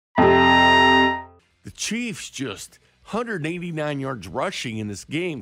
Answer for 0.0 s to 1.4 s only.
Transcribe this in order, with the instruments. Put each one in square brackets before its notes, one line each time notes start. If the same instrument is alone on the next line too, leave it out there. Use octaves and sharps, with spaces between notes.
[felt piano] F2 C3 [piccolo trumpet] A#5